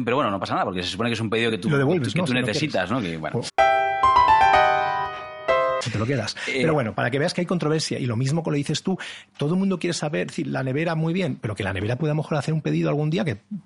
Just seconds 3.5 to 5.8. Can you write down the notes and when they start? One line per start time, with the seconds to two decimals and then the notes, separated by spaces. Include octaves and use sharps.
3.58 E5 G5
4.03 C6
4.16 B5
4.28 A5
4.41 G5
4.53 D#5 F#5
5.48 C5 E5